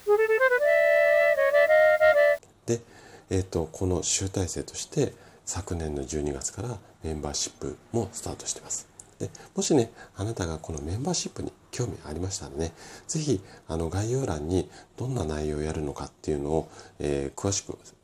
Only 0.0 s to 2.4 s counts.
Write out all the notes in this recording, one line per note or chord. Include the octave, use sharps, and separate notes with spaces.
G#4
A4
A4
C5
B4
D5 E5
C#5 D#5
D5 E5
D#5 F5
D#5 F5
D5 E5